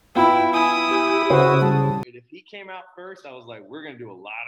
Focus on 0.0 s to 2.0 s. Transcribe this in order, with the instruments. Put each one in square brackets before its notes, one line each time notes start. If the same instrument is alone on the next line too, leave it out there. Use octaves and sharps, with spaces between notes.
[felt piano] B3 F4 B5 [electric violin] E4 [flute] G5
[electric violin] E4 D#6 [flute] G#5
[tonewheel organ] G4
[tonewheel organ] C#3 [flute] F#4 [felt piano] C5
[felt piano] G3 [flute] A5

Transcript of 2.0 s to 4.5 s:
And if he came out first, I was like, we're going to do a lot